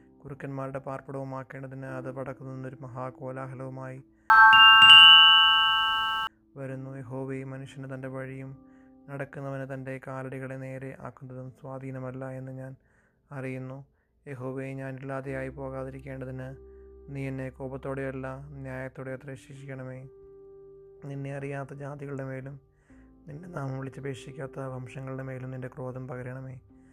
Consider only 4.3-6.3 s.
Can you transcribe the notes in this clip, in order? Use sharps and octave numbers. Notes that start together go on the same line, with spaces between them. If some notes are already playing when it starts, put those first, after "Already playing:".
Already playing: A5 C#6 E6 G6
F7
F7
F#7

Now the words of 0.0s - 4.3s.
കുറുക്കന്മാരുടെ പാർപ്പിടവുമാക്കേണ്ടതിന് അത് പടക്കുന്നൊരു മഹാകോലാഹലവുമായി